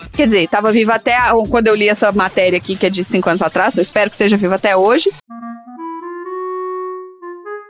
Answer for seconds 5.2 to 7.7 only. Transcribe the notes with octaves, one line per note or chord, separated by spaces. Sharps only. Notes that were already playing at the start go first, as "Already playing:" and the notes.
A#3
A#3
B3
E4
F4
F#4
F4
G#4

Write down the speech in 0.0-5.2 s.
Quer dizer, tava viva até a- quando eu li essa matéria aqui, que é de 5 anos atrás, eu espero que seja viva até hoje.